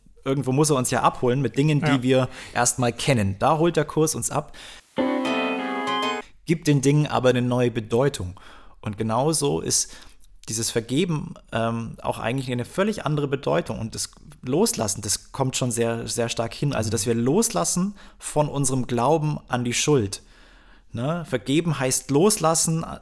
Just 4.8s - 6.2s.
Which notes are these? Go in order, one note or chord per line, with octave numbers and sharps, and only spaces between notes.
A2 C4 D4 E4 F#4
D#2 G3 B3 A4 D#5 E5
A2 G#4
F#3 C#4 C6
B3 D#4 A4